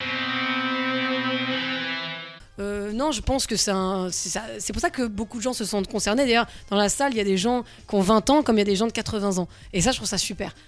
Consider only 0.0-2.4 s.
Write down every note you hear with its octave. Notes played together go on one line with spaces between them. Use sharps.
B2 C4
E3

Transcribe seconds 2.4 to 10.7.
euh, non, je pense que c'est pour ça que beaucoup de gens se sentent concernés. D'ailleurs, dans la salle, il y a des gens qui ont 20 ans comme il y a des gens de 80 ans. Et ça, je trouve ça super.